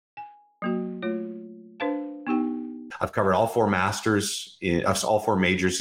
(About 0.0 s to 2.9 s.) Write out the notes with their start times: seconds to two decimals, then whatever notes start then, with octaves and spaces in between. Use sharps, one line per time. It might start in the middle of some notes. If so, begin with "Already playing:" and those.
0.17 G#5
0.62 F#3 A#3 F#4
1.02 A3 F4 C#5
1.80 D4 B4 C5 F5 A5
2.27 B3 D#4 G4 G5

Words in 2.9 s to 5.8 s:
I've covered all four masters in uh, all four majors